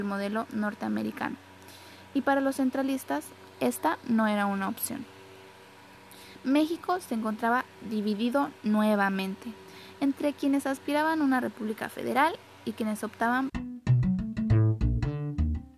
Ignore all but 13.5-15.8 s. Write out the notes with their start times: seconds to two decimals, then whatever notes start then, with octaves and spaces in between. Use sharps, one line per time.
13.55 B3
13.87 B2
14.03 F#3
14.19 A3
14.37 A3
14.50 A2
14.81 A#1
15.02 D3
15.38 D#2
15.55 C4